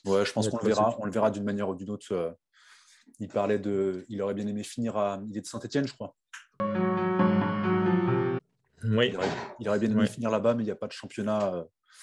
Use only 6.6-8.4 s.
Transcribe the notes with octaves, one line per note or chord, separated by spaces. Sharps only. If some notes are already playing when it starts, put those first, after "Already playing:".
Already playing: G#2 C#5
F#3
F#3
G#2 C#5
G#2
F#3
F3
C3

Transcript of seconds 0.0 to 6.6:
Ouais, je pense qu'on le verra, on le verra d'une manière ou d'une autre. Euh, il parlait de, il aurait bien aimé finir à, il est de Saint-Étienne, je crois.